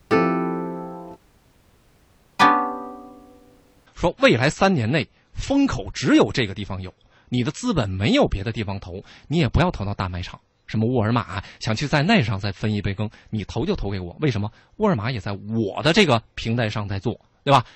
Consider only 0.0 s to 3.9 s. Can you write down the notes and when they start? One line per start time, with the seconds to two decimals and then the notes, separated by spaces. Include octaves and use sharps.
0.11 F3 C4 E4 G4 A4 B4
2.39 B3 C#4 D4 G4 B4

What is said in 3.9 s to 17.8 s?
说未来三年内风口只有这个地方有。你的资本没有别的地方投，你也不要投到大卖场，什么沃尔玛想去在那上再分一杯羹，你投就投给我。为什么？沃尔玛也在我的这个平台上在做，对吧？